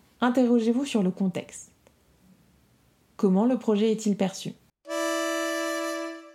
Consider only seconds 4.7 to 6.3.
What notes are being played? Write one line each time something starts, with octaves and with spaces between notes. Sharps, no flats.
E4 D5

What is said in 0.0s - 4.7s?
interrogez-vous sur le contexte. Comment le projet est-il perçu?